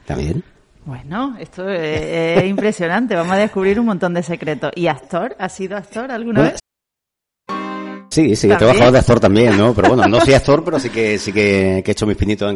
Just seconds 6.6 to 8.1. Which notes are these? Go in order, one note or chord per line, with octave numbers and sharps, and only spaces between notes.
G3 C4 D#4 C5 C#6